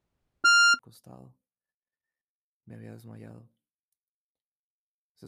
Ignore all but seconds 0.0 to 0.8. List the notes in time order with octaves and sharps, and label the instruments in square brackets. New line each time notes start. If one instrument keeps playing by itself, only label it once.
[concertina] F6